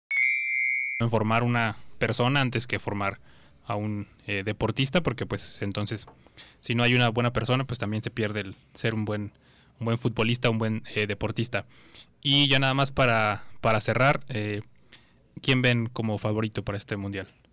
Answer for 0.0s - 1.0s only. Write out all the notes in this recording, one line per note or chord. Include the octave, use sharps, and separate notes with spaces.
C#7
C7
D7